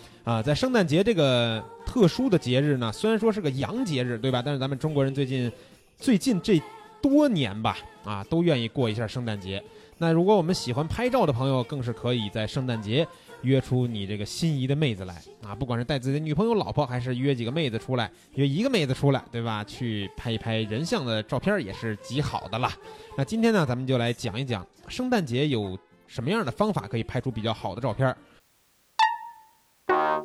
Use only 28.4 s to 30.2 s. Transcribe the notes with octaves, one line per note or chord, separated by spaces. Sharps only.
A5 A#5
D#2 D#3 F#4